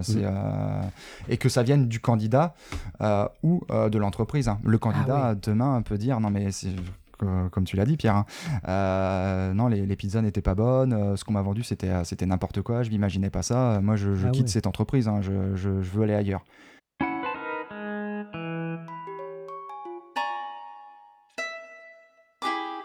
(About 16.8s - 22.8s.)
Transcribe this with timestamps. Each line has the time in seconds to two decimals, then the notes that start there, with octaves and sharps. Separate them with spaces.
17.01 C#4 E4 F#5
17.23 B4 C5 A5
17.34 D#4 A#4 B4
17.71 G#3
18.34 E3
18.88 B5
19.07 G4
19.19 C#5
19.48 C#6
19.69 G#5
19.85 F4
20.16 D5 G#5 A#5 C#6
21.38 E5
22.42 E4 G4 G#4 D6